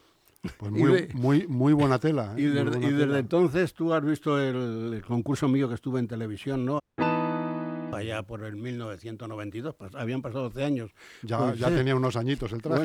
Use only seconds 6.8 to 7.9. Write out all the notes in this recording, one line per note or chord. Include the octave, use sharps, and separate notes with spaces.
E3 B3 D#4 B4 A5 E7